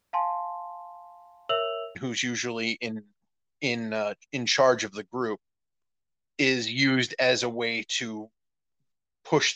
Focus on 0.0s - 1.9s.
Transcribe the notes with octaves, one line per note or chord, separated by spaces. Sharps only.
F5 G#5 A5 C6
A#4 C#5 E5 E6 F7 F#7